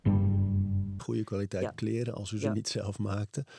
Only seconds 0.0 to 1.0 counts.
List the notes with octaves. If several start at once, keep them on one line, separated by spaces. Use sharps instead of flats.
F#1 G2 G3